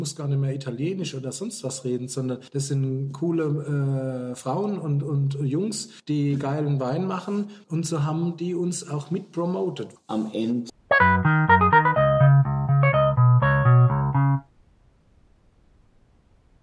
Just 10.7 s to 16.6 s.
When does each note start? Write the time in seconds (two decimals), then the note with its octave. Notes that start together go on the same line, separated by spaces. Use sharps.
10.91 C#5
11.00 F#2 B4
11.25 D#3
11.48 F#2 A#4
11.61 G#4
11.72 D#3 A#4
11.85 B4
11.96 C#2 D#5
12.20 C#3
12.45 C#2
12.69 C#3
12.83 C#5
12.93 C#2 D#5
13.17 B2
13.42 C#2 C#5
13.65 B2
13.90 C#2
14.14 C#3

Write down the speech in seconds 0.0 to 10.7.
muss gar nicht mehr Italienisch oder sonst was reden, sondern das sind coole äh, Frauen und, und Jungs, die geilen Wein machen. Und so haben die uns auch mit promoted. am Ende.